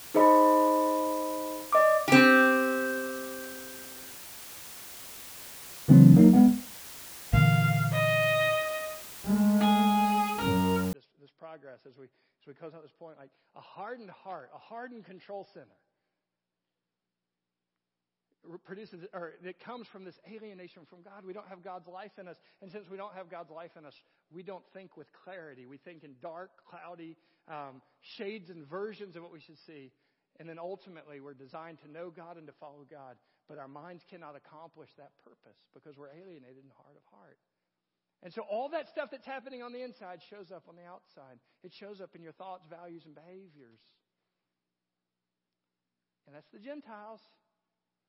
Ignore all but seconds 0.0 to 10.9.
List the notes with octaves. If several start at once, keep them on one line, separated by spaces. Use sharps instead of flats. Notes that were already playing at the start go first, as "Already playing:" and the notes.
D#4 G#4 C5 D#5 B5
D5 D#5 D6
C4 G4
C#3 E3 F#3 A3 C4 D4
F#3 A#3 D#4
G#3 B3 F#5
A#2 D3 E3 F5
D#5
G#3 A3
G#4
F#2 A#4